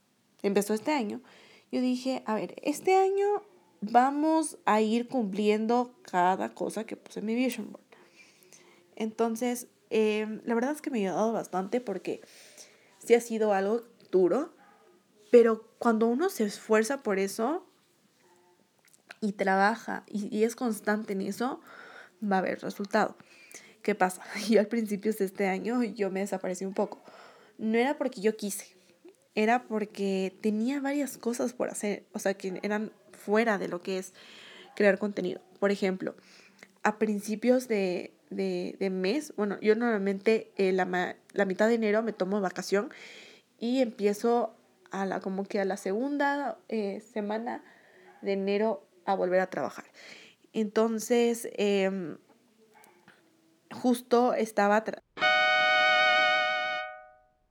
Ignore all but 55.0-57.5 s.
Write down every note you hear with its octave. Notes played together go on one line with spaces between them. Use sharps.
D#5 F#5